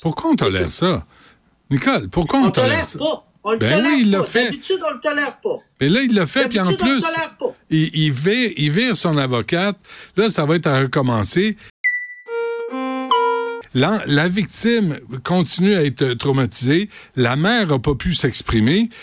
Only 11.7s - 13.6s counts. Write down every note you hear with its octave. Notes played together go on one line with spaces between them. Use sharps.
B6
A#4
C4
A#4 B5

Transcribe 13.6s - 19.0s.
La, la victime continue à être traumatisée. La mère n'a pas pu s'exprimer